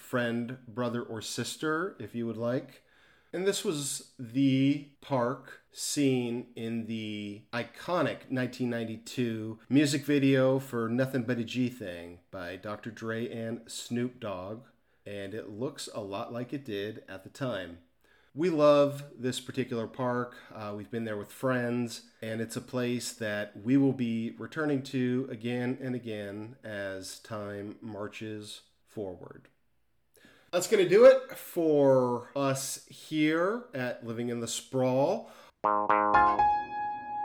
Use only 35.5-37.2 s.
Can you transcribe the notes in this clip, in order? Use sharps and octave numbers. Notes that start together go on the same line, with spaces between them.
G#2
G#2
F4 G#5
G#5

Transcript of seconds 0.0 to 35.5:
friend, brother, or sister if you would like. And this was the park seen in the iconic 1992 music video for Nothing But a G Thing by Dr. Dre and Snoop Dogg. And it looks a lot like it did at the time. We love this particular park. Uh, we've been there with friends, and it's a place that we will be returning to again and again as time marches forward. That's going to do it for us here at Living in the Sprawl.